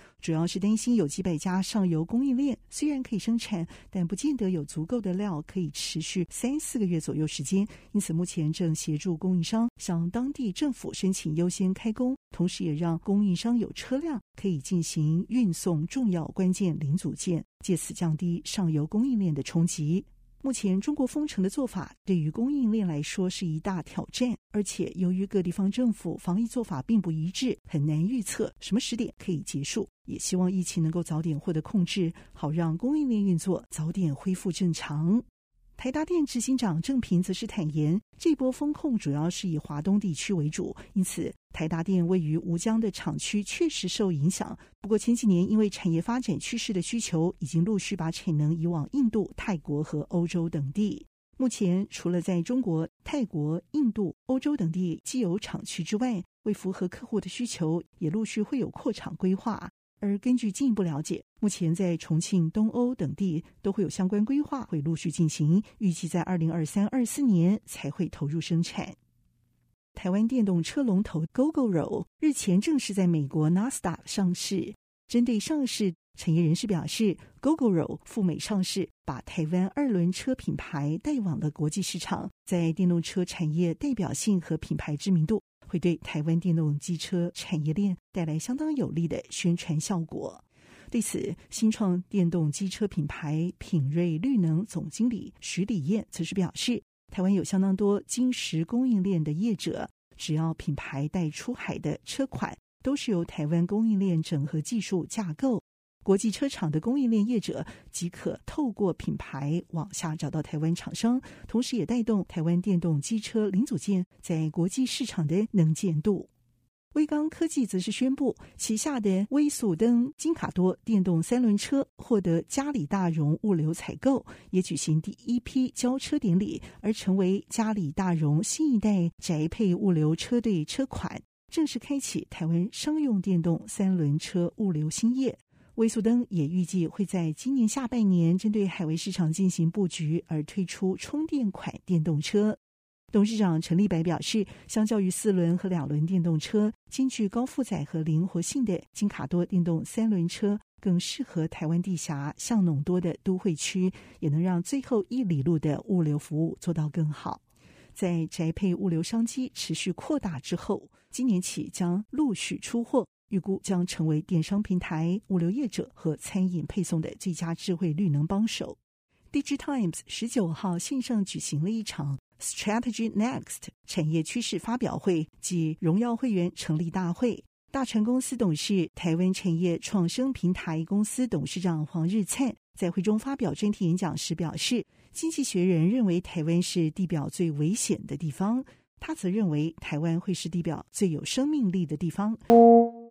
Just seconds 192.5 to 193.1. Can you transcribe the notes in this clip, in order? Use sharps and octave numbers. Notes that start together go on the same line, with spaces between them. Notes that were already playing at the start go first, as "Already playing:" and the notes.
Already playing: A#3